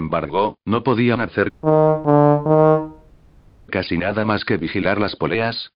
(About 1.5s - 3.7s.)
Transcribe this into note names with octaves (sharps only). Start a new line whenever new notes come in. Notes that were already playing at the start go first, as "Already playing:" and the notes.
D#3
D3
D#3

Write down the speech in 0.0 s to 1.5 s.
embargo, no podían hacer